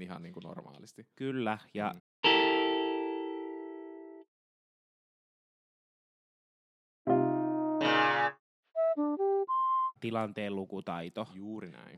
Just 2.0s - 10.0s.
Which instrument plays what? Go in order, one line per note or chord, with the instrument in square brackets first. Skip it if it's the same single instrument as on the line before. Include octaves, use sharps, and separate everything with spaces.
[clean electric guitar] E4 G4 A4 A#4
[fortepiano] C3 F4 [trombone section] D#4
[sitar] A#2 C#3
[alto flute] E5
D4
G4
C6